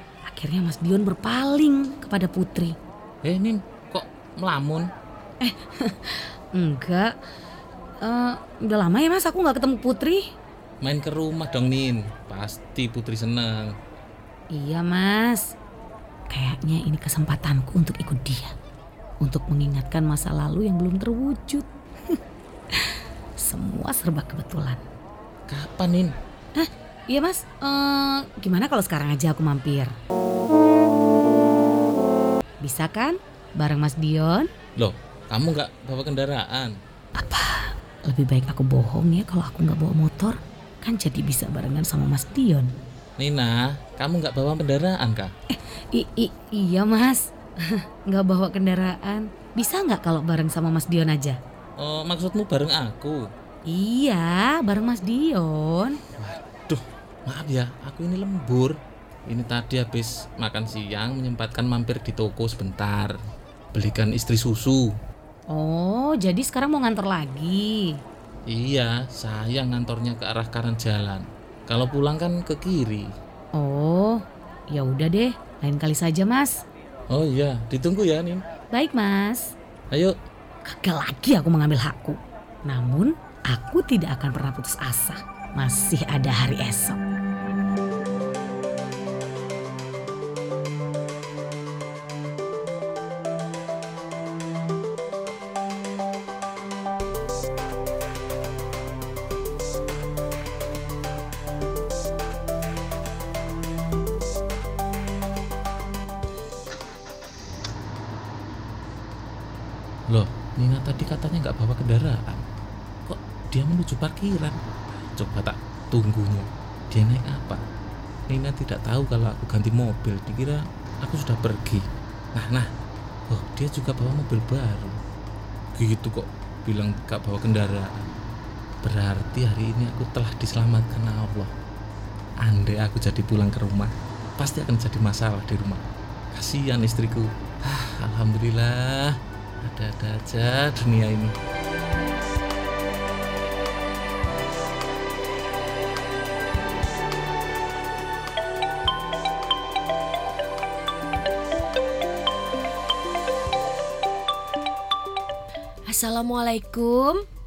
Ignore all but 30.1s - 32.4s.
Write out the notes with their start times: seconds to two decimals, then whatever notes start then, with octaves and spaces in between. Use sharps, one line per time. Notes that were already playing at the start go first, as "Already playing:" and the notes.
Already playing: A2 F#3 A#3
30.49 A2 A3 D#4
30.85 D4
31.21 A#2 A3
31.94 A2 F#3 A3 C4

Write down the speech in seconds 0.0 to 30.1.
Akhirnya Mas Dion berpaling kepada Putri. Eh Nin, kok melamun? Enggak. Eh, udah lama ya Mas aku nggak ketemu Putri. Main ke rumah dong Nin, pasti Putri senang. Iya mas, kayaknya ini kesempatanku untuk ikut dia. Untuk mengingatkan masa lalu yang belum terwujud. Semua serba kebetulan. Kapan Nin? Hah, iya mas, Eh, gimana kalau sekarang aja aku mampir?